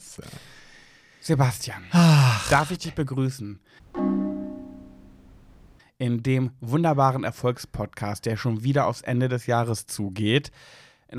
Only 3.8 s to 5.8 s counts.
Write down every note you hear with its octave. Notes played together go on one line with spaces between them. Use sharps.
G3 C4 D4 F4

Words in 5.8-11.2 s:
in dem wunderbaren Erfolgspodcast, der schon wieder aufs Ende des Jahres zugeht, in